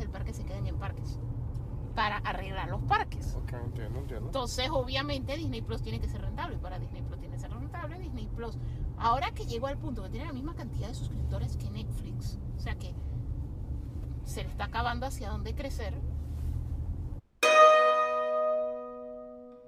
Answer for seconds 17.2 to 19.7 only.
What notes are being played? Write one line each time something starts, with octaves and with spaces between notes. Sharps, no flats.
B3 D#5